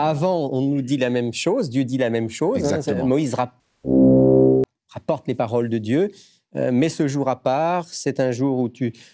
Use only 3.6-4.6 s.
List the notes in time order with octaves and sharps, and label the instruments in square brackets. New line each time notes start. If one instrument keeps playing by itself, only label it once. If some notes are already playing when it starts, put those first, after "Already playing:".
[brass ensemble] C2